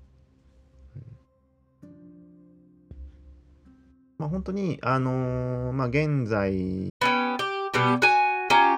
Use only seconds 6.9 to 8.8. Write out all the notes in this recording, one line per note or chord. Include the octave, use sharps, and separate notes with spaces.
B3 C#4 G4
G4
B2 G3 B3 G4
F#4 G#5
C#4 F4 G4 A#5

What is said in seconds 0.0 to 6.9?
うんまあ、本当にあのーまあ、現在